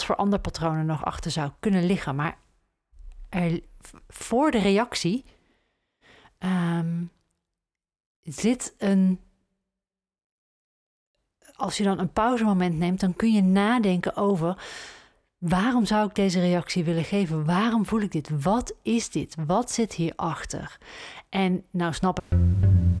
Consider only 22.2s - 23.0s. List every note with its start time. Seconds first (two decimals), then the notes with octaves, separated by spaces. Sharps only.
22.32 F2
22.53 G2
22.63 G2
22.73 F2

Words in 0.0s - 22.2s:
voor andere patronen nog achter zou kunnen liggen, maar er, voor de reactie zit een als je dan een pauzemoment neemt, dan kun je nadenken over waarom zou ik deze reactie willen geven? Waarom voel ik dit? Wat is dit? Wat zit hierachter? En nou snap